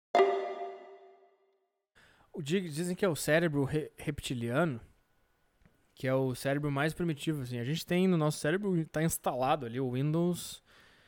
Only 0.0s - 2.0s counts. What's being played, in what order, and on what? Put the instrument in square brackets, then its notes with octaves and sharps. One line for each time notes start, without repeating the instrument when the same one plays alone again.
[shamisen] G4 D#5 F5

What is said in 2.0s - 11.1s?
o dizem que é o cérebro re, reptiliano, que é o cérebro mais primitivo, assim. A gente tem no nosso cérebro está instalado ali o Windows